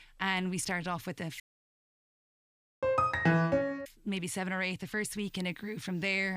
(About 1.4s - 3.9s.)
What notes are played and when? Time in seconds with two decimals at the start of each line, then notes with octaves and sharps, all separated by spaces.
2.83 C5
2.98 D#6
3.14 A#6
3.25 E3
3.52 C#4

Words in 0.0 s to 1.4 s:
and we started off with